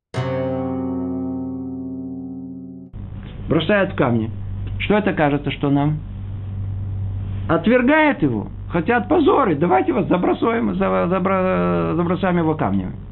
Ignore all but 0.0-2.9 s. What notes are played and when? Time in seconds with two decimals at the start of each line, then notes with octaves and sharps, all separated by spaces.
0.14 F#2 C3 F#3